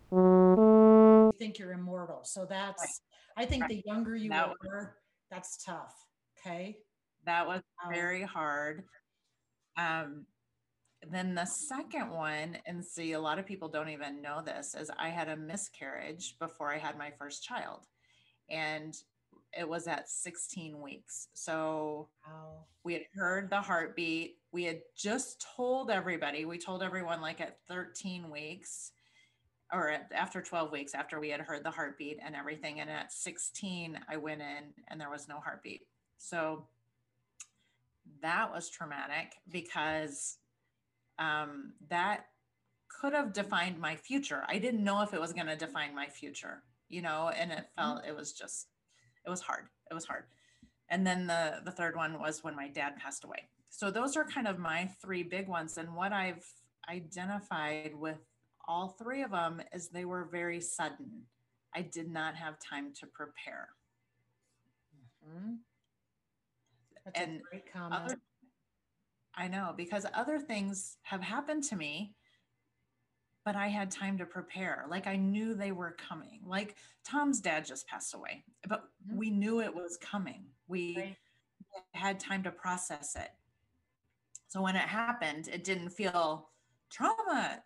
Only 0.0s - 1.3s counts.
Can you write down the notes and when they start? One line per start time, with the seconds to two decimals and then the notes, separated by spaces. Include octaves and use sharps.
0.13 F#3
0.57 A3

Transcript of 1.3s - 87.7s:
think you're immortal. So that's, right. I think right. the younger you that are, that's tough. Okay. That was very hard. Um, then the second one, and see, a lot of people don't even know this, is I had a miscarriage before I had my first child. And it was at 16 weeks. So wow. we had heard the heartbeat. We had just told everybody, we told everyone like at 13 weeks or at, after 12 weeks, after we had heard the heartbeat and everything. And at 16, I went in and there was no heartbeat. So that was traumatic because um, that could have defined my future. I didn't know if it was going to define my future, you know, and it felt, mm-hmm. it was just, it was hard. It was hard. And then the, the third one was when my dad passed away. So those are kind of my three big ones. And what I've identified with all three of them is they were very sudden. I did not have time to prepare. Mm-hmm. That's and a great comment. Other, I know because other things have happened to me, but I had time to prepare. Like I knew they were coming. Like Tom's dad just passed away, but mm-hmm. we knew it was coming. We right. had time to process it. So when it happened, it didn't feel trauma.